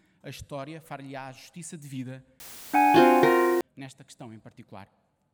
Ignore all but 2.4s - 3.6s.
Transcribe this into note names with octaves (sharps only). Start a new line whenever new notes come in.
D4 F#5 G#5
C4 F4 F#4
F4 A#4